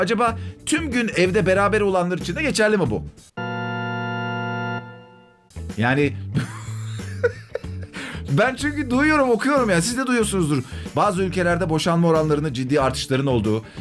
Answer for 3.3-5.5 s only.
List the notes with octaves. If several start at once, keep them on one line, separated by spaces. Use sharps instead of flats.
A#2 F#3 B4 F5 A5 F6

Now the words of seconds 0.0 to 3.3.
Acaba tüm gün evde beraber olanlar için de geçerli mi bu?